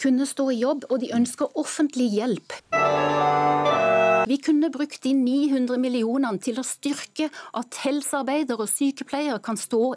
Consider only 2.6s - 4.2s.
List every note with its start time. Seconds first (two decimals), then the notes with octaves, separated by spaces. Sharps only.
2.72 F#2 D3 G3 B3 D4 E5
2.85 D5
2.96 C#5
3.08 D5
3.21 F#5
3.64 D5
3.70 A#2 F#3 C#4 E5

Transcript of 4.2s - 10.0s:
Vi kunne brukt de 900 millionene til å styrke at helsearbeidere og sykepleiere kan stå